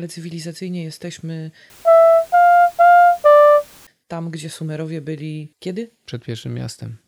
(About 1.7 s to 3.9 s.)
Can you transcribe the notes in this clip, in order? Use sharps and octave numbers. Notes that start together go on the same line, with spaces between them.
E5
F5
F5
D5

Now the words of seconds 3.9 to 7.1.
tam, gdzie Sumerowie byli. Kiedy? Przed pierwszym miastem.